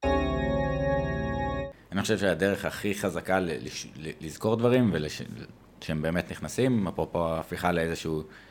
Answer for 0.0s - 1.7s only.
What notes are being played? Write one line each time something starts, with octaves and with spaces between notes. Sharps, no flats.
A1 D2 C3 C#5 G#5 A#6